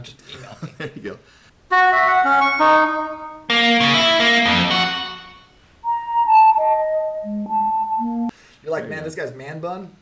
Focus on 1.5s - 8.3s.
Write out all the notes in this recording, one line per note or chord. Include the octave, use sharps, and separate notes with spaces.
F#4
E5
F#5
C#4
C#6
D#4
A#3
C#3
E4
A#3
F2
F#4
A#5
A5
D#5
G#3
A5
A#3